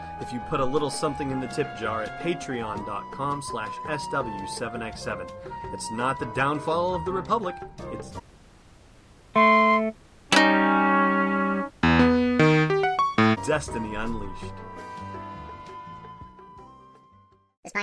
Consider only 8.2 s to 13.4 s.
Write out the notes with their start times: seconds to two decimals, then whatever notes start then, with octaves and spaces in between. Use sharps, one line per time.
9.36 A3 C6
10.32 G3 C#4 D#4 E4
11.83 E2
11.99 B3
12.39 D#3
12.70 G4
12.83 F#5
12.99 C#6
13.18 A2